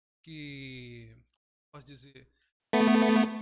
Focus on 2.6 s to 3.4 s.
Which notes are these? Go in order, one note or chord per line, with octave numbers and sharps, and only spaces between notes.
A3 B3